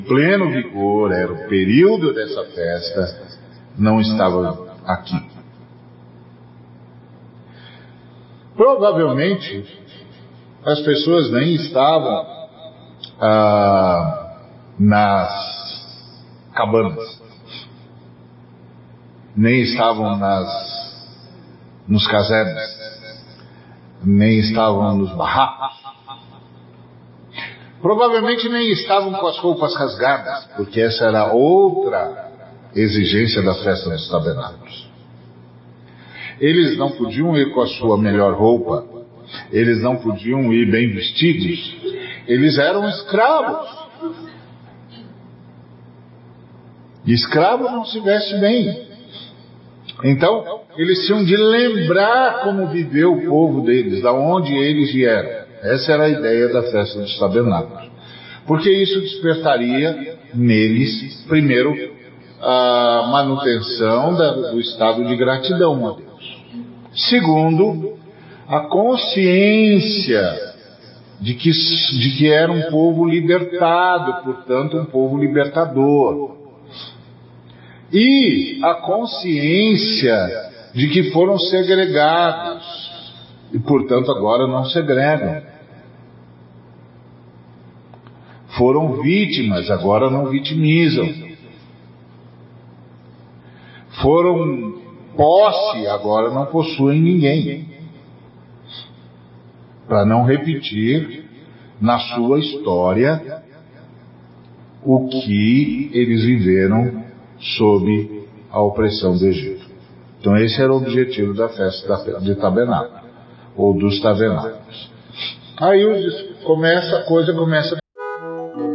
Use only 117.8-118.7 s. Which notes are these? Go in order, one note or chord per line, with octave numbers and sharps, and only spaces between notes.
G#4 B4
E3
F#5
B2 B3 D4 A#4